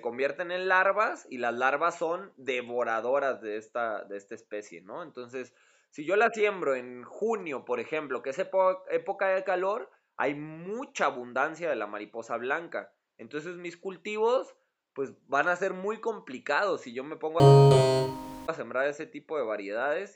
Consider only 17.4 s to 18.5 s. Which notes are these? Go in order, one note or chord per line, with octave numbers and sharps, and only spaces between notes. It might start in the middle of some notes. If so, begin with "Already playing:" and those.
Already playing: C#3 C4 D#4
C3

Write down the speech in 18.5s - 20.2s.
a sembrar ese tipo de variedades